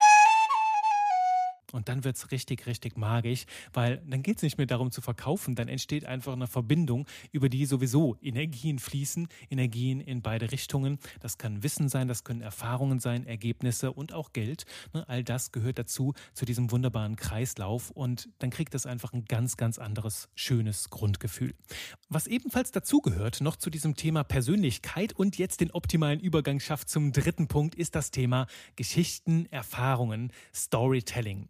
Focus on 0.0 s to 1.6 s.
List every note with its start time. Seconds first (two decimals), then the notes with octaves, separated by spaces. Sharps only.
0.01 G#5
0.25 A5
0.49 C#6
0.54 A5
0.74 G#5
0.82 A5
0.91 G#5
1.10 F#5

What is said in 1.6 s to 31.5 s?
Und dann wird's richtig, richtig magisch, weil dann geht's nicht mehr darum zu verkaufen, dann entsteht einfach eine Verbindung, über die sowieso Energien fließen, Energien in beide Richtungen. Das kann Wissen sein, das können Erfahrungen sein, Ergebnisse und auch Geld. Ne, all das gehört dazu, zu diesem wunderbaren Kreislauf und dann kriegt das einfach ein ganz, ganz anderes, schönes Grundgefühl. Was ebenfalls dazu gehört, noch zu diesem Thema Persönlichkeit und jetzt den optimalen Übergang schafft zum dritten Punkt, ist das Thema Geschichten, Erfahrungen, Storytelling.